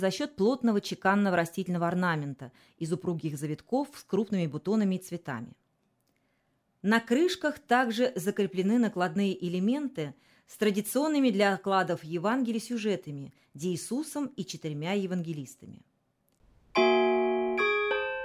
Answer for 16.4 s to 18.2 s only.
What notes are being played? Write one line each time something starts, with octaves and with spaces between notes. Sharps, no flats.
A#3 F#4 E5 G#5 C6 D7
G#4 C#6 D#6 G#6 D7
C5 A5